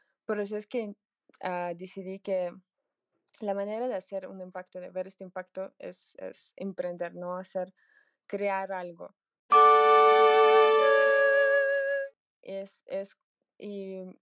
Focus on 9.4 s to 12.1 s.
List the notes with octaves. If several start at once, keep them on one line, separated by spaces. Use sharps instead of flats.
A4 D5 F#5 D6
C#5